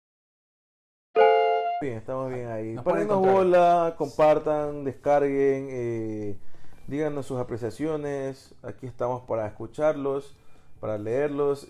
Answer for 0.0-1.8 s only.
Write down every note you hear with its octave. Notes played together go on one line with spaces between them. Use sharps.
A4 C5 F5 G#5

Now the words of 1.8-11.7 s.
bien, estamos bien ahí. Pónganos bola, compartan, descarguen, eh, díganos sus apreciaciones. Aquí estamos para escucharlos, para leerlos.